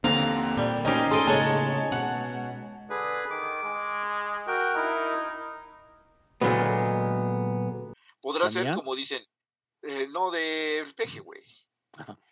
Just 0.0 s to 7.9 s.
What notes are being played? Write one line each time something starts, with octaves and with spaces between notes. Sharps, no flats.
D#2 D3 A#3 C4 D4 F5 A#5
A#2 G3
C#4 D#4 G4 C5 D#5
G#4 A4 D#5 G5 C6
A2 C#3 G#3 A#3 C#5 A5
B2 F#5
D3 G#4 B4
D#3 D6
G#3
F#4 A#4 G5
D#4 E4 A#4
A#2 D3 F#3 G#3 B3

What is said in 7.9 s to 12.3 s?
podrá ser como dicen, eh, no del Peje, güey.